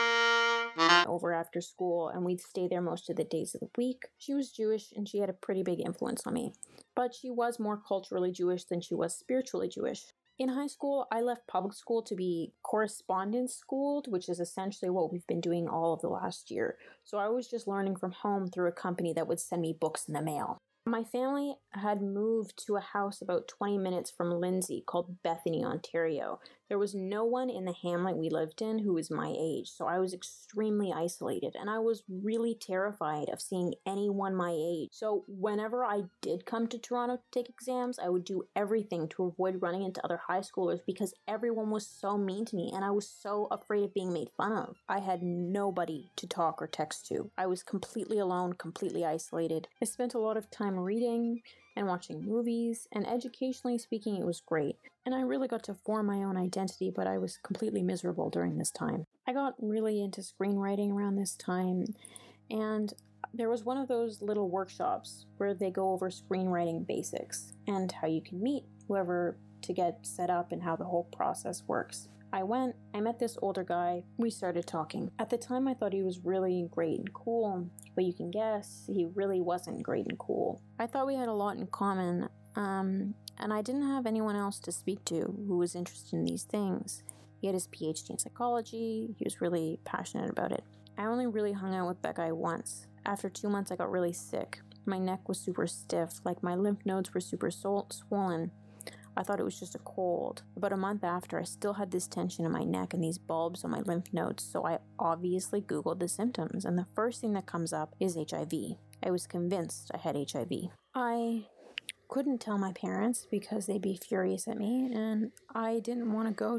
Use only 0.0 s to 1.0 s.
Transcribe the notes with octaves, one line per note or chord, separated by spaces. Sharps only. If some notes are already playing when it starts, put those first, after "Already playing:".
Already playing: A#3
E3
F3